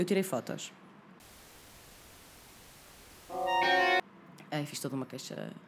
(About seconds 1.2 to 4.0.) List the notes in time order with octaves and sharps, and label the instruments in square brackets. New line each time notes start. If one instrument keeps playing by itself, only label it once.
[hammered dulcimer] F3 F#3 D5
[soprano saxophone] A#5
[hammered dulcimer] C#4 F4 A#4 [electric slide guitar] F#4 [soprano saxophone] G5
[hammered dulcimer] A#3 C#5 [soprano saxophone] F4